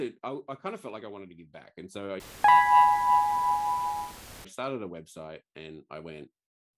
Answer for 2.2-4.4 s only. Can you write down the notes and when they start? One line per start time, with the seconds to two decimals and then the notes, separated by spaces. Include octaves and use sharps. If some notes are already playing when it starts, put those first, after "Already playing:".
2.44 G#5 B5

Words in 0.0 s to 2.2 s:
to, I, I kind of felt like I wanted to give back, and so I